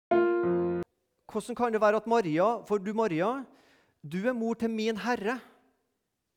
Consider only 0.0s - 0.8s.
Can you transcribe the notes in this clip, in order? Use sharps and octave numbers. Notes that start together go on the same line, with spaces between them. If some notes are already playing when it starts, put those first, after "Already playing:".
A#3 F4
F2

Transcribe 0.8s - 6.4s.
hvordan kan det være at Maria, for du Maria, du er mor til min Herre?